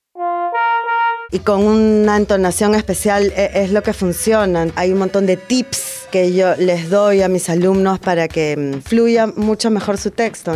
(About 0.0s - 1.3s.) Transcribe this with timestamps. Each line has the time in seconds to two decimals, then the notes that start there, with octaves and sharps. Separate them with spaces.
0.17 F4
0.53 A#4
0.85 A#4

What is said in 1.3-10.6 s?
y con una entonación especial, e- es lo que funciona. Hay un montón de tips que yo les doy a mis alumnos para que mm, fluya mucho mejor su texto,